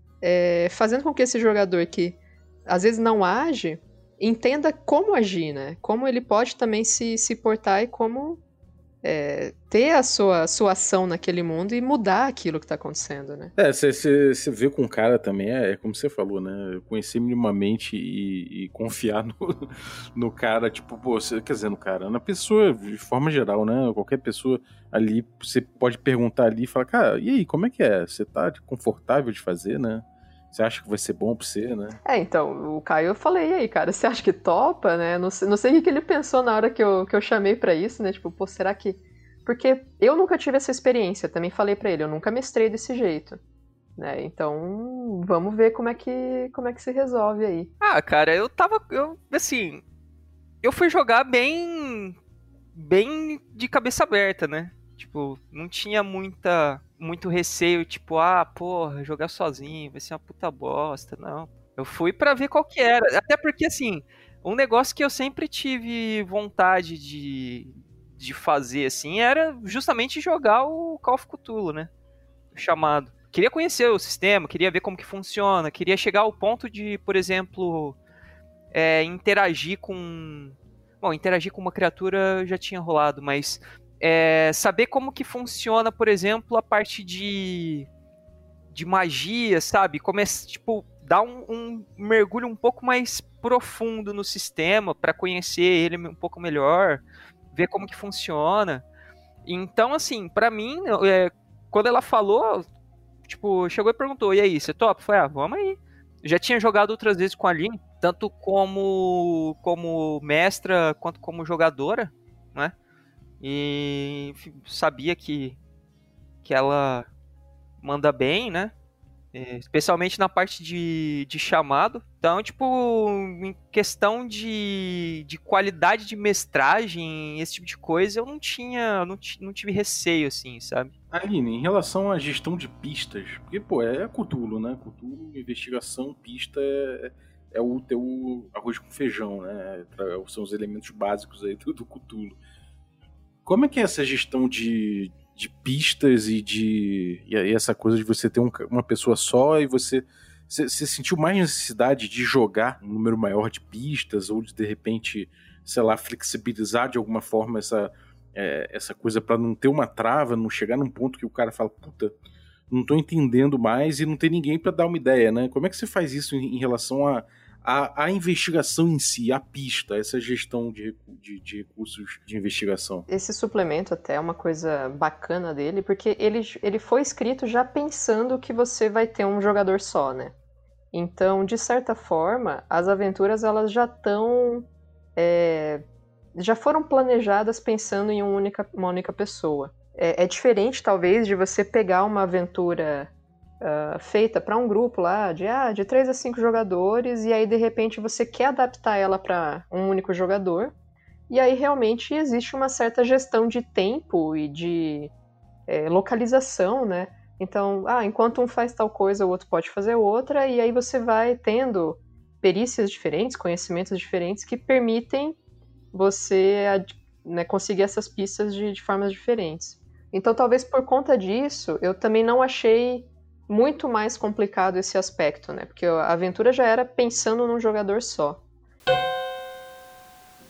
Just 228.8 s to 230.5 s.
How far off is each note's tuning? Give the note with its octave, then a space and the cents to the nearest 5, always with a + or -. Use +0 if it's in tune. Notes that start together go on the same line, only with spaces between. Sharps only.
C5 +0 F#5 +0